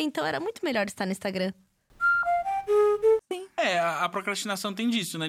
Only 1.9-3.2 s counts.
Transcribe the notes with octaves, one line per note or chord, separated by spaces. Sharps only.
F6
F5
G5
G#4
A4